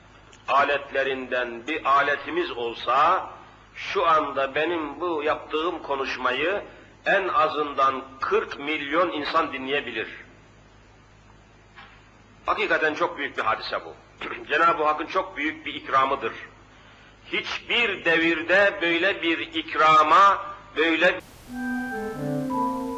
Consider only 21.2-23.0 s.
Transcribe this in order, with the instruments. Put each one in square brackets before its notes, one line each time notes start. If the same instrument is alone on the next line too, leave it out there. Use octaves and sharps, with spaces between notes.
[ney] B3 [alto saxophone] G5
[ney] G#3 [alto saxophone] A4
[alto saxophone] D3 [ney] C4
[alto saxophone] A#3 [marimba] A5 B5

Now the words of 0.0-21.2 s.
aletlerinden bir aletimiz olsa, şu anda benim bu yaptığım konuşmayı en azından 40 milyon insan dinleyebilir. Hakikaten çok büyük bir hadise bu. Cenab-ı Hakk'ın çok büyük bir ikramıdır. Hiçbir devirde böyle bir ikrama, böyle